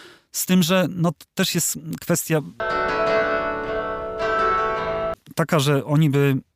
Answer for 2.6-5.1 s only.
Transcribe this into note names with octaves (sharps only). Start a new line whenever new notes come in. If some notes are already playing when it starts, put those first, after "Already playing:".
Already playing: B2 F#3 A3
D4 F#4
C#4 E4
B2 F#3 A3 D4 F#4
B2 F#3 A3
B2 F#3 A3 E4 G4
F#4 A4
G4 B4
A2 E3 B3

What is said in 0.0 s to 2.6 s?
Z tym, że no, też jest kwestia